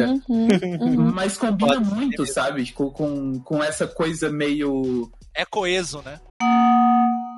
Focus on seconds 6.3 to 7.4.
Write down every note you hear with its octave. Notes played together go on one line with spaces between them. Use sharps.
A#3 F#5 D#6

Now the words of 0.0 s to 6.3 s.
Uhum, uhum. Mas combina Pode ser muito, mesmo. sabe? Tipo, com, com essa coisa meio. É coeso, né?